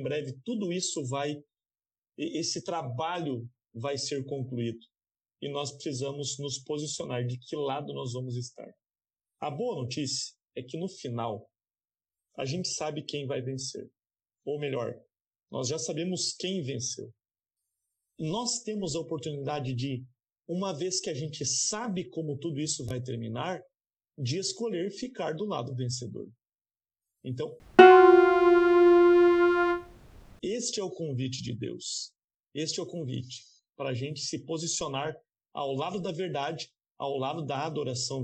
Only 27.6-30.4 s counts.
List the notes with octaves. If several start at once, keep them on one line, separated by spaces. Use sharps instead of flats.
F4 F#4